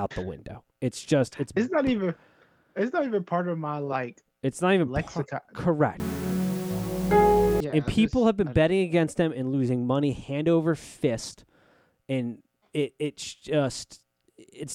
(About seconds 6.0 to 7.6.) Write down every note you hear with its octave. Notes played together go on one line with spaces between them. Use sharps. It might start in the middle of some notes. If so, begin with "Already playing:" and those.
Already playing: E2 C#3 F#3 A3
E3
A1
E3 G#4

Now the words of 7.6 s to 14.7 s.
Yeah, and people just- have been betting against them and losing money hand over fist. And it it's just it's